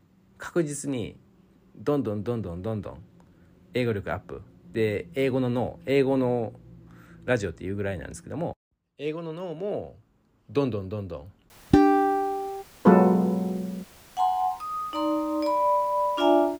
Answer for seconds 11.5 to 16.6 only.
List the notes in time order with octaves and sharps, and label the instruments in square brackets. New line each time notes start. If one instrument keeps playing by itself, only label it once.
[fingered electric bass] D4 [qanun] G4
[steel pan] F#3 G#3 B3 F4 A4 B4
[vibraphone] F#5 G#5 A#5 C6
D#6
D#4 D5 A#5 C6
D5 B5
D4 F4 D5 E5 G#5 A#5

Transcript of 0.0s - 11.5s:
確実にどんどんどんどんどんどん英語力アップ。で英語の脳英語のラジオっていうぐらいなんですけども英語の脳もどんどんどんどん